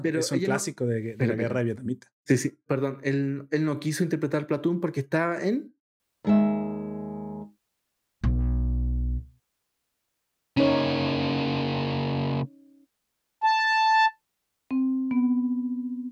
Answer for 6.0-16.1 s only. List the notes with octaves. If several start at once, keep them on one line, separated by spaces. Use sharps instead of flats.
D#2 G#3 E5
B1
C#3 A#3 C#4 D#4 C#5
A5
C4
B3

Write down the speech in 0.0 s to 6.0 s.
Pero es un clásico de, la guerra vietnamita. Sí, sí, perdón. Él, él no quiso interpretar Platoon porque estaba en